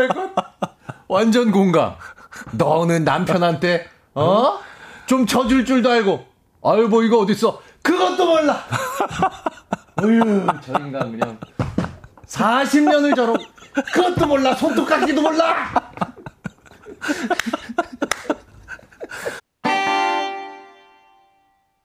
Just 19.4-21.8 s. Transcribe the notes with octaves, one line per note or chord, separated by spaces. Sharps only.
B3 D4 G4
D4 F4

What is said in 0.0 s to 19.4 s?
알 것? 완전 공감. 너는 남편한테, 어? 좀 져줄 줄도 알고. 아유, 뭐 이거 어딨어? 그것도 몰라! 어휴, 저 인간 그냥. 40년을 저러 그것도 몰라! 손톱 깎기도 몰라!